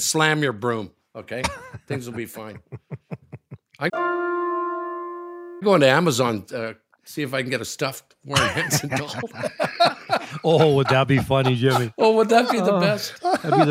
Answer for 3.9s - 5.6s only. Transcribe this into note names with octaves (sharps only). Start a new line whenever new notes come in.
E4 F4 D5 F5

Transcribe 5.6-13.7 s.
go into Amazon. Uh, see if I can get a stuffed Warren Hansen doll. Oh, would that be funny, Jimmy? oh, would that be the best? That'd be